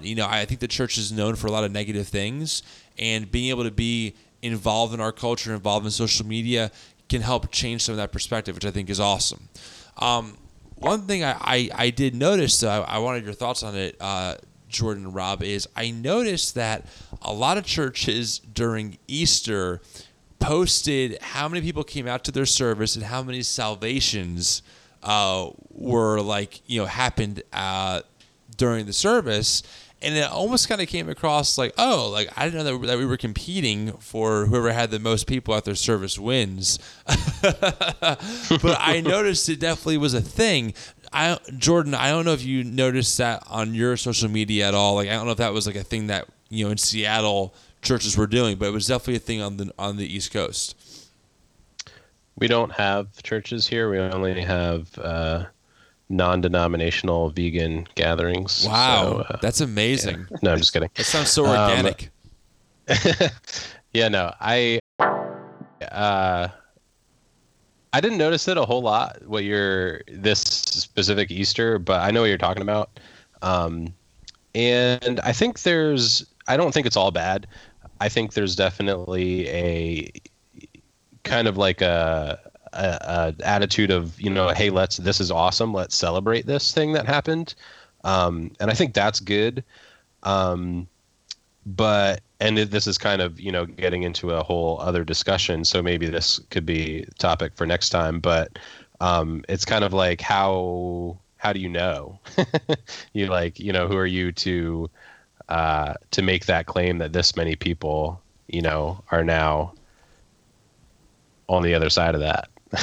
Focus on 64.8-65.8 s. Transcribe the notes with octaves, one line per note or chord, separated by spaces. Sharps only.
B2 D3 E3 G3